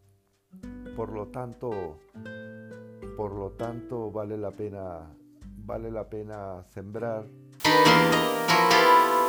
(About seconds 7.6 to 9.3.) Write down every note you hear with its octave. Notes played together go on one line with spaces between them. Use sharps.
D#3 D4 D#4 G4 B4
E2 A#3 G4 A#4 C6
D#5 A#5
F3 E4 F#4 A#4
B3 E4 F4 G4 A4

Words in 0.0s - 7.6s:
Por lo tanto, por lo tanto vale la pena, vale la pena sembrar